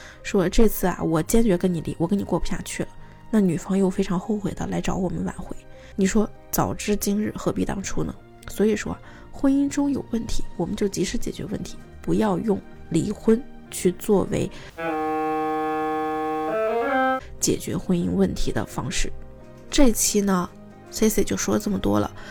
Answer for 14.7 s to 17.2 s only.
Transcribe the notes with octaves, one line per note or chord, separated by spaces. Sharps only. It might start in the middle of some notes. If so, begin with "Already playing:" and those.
E3
D#3
A3
A#3
C#4
C4